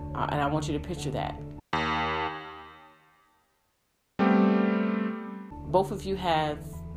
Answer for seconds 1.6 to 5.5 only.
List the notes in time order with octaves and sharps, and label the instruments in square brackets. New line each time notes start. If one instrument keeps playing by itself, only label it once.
[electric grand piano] D#2
G3 A3 B3 C4 G4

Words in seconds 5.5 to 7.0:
Both of you have